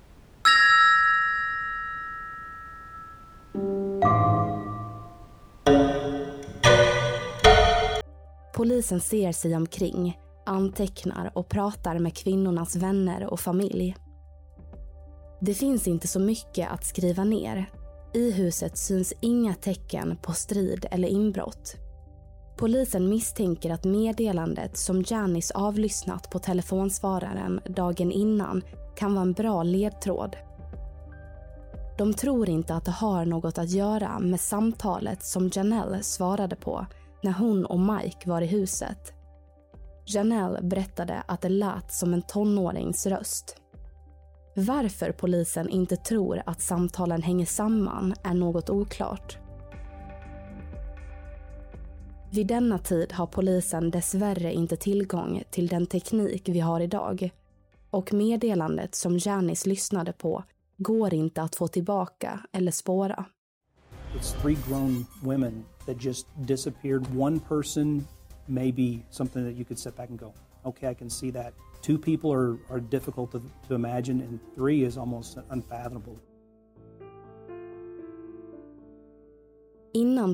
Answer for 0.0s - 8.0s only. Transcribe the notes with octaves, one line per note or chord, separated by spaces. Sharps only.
E6 G#6 A#6 F7
G3
A1 G#2 F5 C6 D6
C#3
B4 C5 D5 G#5 A#5
A4 D#5 F5 F#5 A#5 C#6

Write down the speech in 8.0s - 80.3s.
Polisen ser sig omkring, antecknar och pratar med kvinnornas vänner och familj. Det finns inte så mycket att skriva ner. I huset syns inga tecken på strid eller inbrott. Polisen misstänker att meddelandet som Janice avlyssnat på telefonsvararen dagen innan kan vara en bra ledtråd. De tror inte att det har något att göra med samtalet som Janelle svarade på när hon och Mike var i huset. Janelle berättade att det lät som en tonårings röst. Varför polisen inte tror att samtalen hänger samman är något oklart. Vid denna tid har polisen dessvärre inte tillgång till den teknik vi har idag. Och meddelandet som Janis lyssnade på går inte att få tillbaka eller spåra. It's three grown women that just disappeared. One person may be something that you could sit back and go, okay, I can see that. Two people are, are difficult to, to imagine, and three is almost unfathomable. Innan